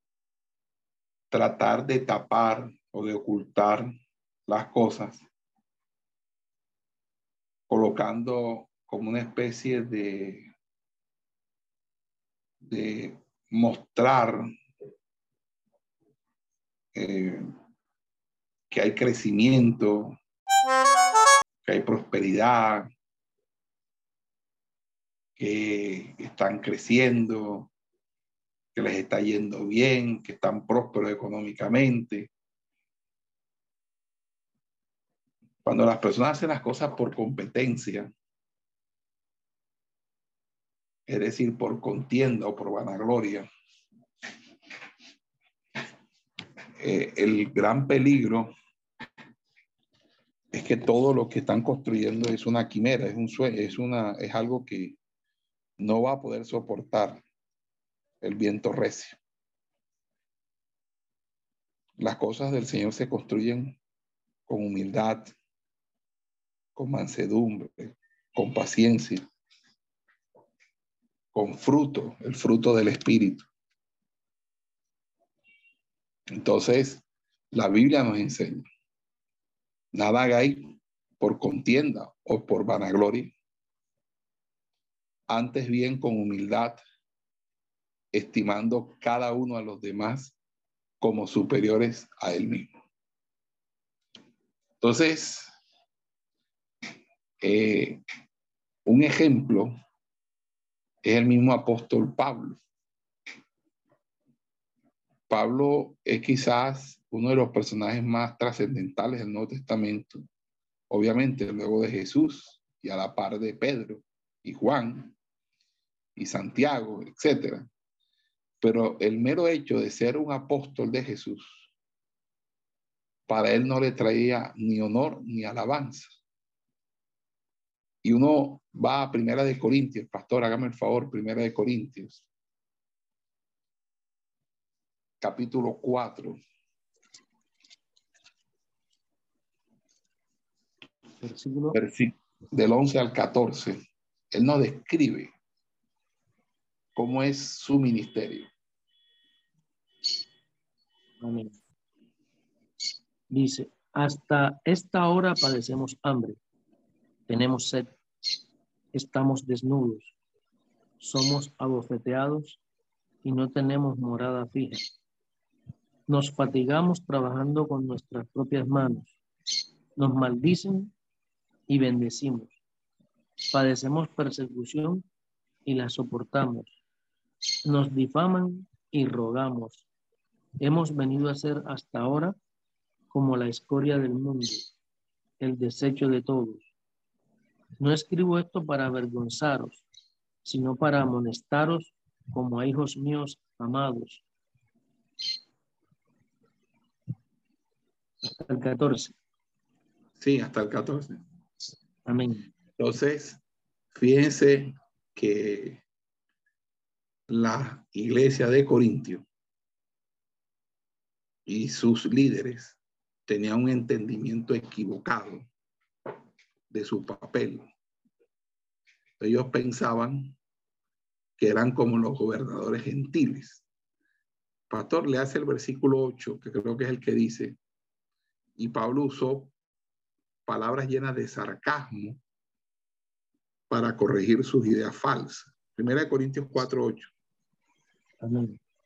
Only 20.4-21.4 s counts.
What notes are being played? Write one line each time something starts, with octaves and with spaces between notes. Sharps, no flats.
G5
C4
C#5
F#5
A4
C#5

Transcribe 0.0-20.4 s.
tratar de tapar o de ocultar las cosas, colocando como una especie de, de mostrar eh, que hay crecimiento,